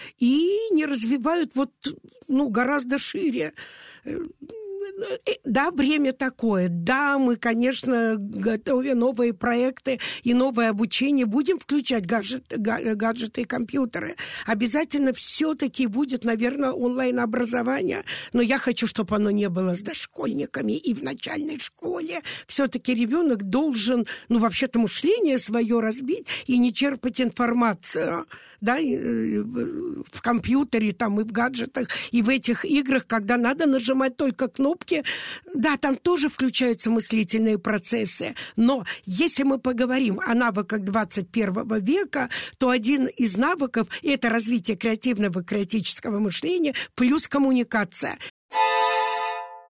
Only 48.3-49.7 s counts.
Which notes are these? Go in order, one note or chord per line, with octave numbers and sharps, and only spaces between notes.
A4 C5 F5 A5 B5 D#6